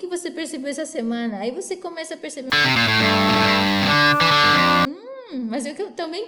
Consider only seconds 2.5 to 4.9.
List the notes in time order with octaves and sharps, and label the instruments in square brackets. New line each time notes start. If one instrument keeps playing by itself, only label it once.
[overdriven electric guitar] D3
C3
A#2
A2
[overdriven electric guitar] G2 [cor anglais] A3
[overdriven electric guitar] A#2
A2
G2
C3
[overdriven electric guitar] D3 [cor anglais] D4
[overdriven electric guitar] E3
D3
G2
F2